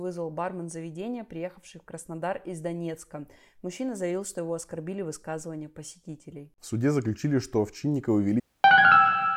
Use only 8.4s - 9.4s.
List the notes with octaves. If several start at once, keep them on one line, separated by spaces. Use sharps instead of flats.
G5
F#6
G#6
F6
E6